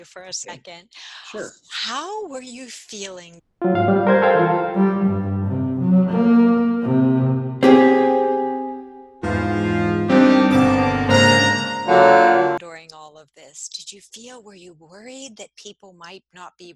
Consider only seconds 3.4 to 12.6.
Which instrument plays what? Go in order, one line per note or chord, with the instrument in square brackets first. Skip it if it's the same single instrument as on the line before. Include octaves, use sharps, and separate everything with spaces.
[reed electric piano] F#3 F4
G#2 F5
G3
A#4 C5 G#6
A4 C5 F5 G5
E3 F4
[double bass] G3
G2
C3
F#3
A#3
C3
[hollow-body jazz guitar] C4 G4 G#4
[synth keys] E2 [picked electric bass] G#2 [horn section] F3 F4
[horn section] D#3 D#4 G4 [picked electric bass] G3 [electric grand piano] C4 D4
[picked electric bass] G1 [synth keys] B2 A5 D6 [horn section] D3 F3 A#3 [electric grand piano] C4
[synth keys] G#2 A#3 F6 [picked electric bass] C#3 [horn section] D4 A#5 [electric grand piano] C5
[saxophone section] D3 F#3 A#3 F4 F#4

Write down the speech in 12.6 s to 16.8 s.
during all of this? Did you feel were you worried that people might not be